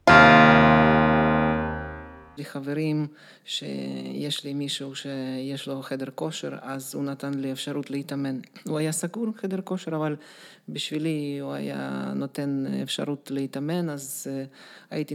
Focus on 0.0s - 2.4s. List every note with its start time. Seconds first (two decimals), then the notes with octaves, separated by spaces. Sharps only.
0.07 D#2 C3 F4